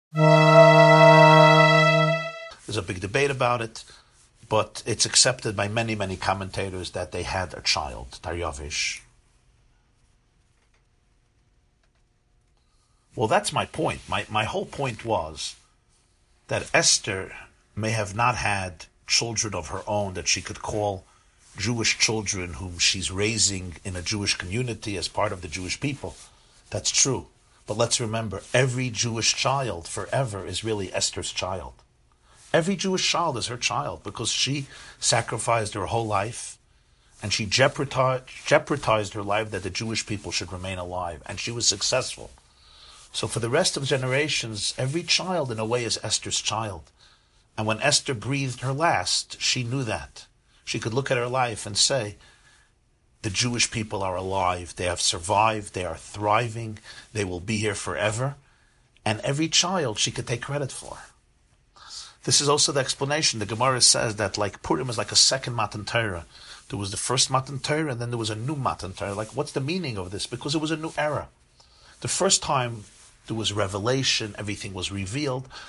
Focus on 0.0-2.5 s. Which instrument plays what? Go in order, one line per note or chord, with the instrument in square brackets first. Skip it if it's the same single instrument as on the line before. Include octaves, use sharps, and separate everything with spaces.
[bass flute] D#3 [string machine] E5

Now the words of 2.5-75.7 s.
There's a big debate about it, but it's accepted by many many commentators that they had a child, Daryavish. Well, that's my point. My my whole point was that Esther may have not had children of her own that she could call Jewish children whom she's raising in a Jewish community as part of the Jewish people. That's true. But let's remember, every Jewish child forever is really Esther's child. Every Jewish child is her child because she sacrificed her whole life and she jeopardized, jeopardized her life that the Jewish people should remain alive. And she was successful. So for the rest of generations, every child in a way is Esther's child. And when Esther breathed her last, she knew that. She could look at her life and say, the Jewish people are alive. They have survived. They are thriving. They will be here forever. And every child she could take credit for. This is also the explanation. The Gemara says that like Purim is like a second Matan Torah. There was the first Matan Torah and then there was a new Matan Torah. Like what's the meaning of this? Because it was a new era. The first time there was revelation, everything was revealed.